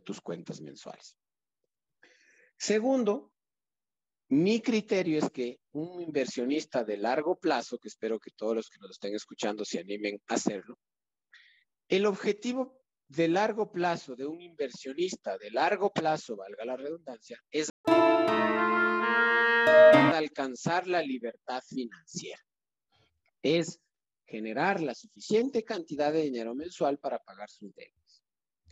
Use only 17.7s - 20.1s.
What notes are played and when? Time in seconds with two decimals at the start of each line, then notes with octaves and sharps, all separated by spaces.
17.87 E4 F4 A4
18.28 A3 D#4
18.56 F4
19.02 A#3
19.67 D#5
19.93 C#3 C4 D4 D#4